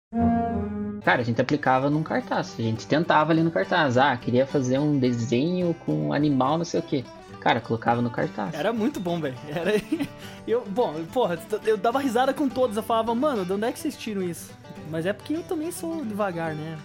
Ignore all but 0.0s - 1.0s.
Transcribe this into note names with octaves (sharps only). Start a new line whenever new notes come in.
F2 A#3
F2 G#3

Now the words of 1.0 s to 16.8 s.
Cara, a gente aplicava num cartaz. A gente tentava ali no cartaz. Ah, queria fazer um desenho com um animal, não sei o quê. Cara, colocava no cartaz. Era muito bom, velho. Era. Eu, bom, porra, eu dava risada com todos. Eu falava, mano, de onde é que vocês tiram isso? Mas é porque eu também sou devagar, né?